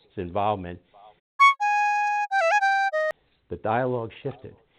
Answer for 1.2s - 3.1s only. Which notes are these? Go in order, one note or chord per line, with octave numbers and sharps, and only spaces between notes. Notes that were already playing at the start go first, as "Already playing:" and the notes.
C#6
G#5
G5
E5
G#5
G5
D#5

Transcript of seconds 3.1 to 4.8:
the dialogue shifted.